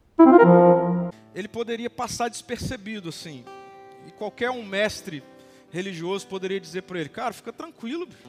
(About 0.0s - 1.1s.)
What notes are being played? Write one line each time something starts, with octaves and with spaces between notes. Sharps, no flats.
E4
C4
F4
A#4
F3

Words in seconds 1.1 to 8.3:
ele poderia passar despercebido assim. E qualquer um mestre religioso poderia dizer para ele: "Cara, fica tranquilo,